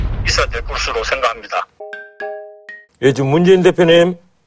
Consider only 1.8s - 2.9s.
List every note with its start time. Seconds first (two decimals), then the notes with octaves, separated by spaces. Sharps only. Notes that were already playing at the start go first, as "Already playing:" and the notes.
Already playing: G#4 D#5 G5
1.93 G6
2.20 G#4 D#5 G5 G#6
2.69 A#6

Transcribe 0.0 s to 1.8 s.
있어야 될 것으로 생각합니다.